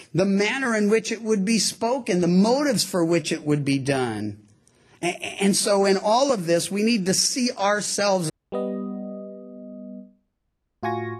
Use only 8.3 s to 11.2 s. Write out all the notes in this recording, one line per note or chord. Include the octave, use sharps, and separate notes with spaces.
G3 B3 D#5
A2 F4 F#4 G#5 C#6 A#6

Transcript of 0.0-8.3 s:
the manner in which it would be spoken, the motives for which it would be done. And so in all of this, we need to see ourselves